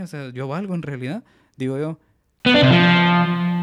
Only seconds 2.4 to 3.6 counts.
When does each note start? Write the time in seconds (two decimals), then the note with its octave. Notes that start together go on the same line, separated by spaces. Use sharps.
2.46 B3
2.54 D4
2.62 C3
2.71 F3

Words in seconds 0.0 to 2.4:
O sea, yo valgo en realidad, digo yo,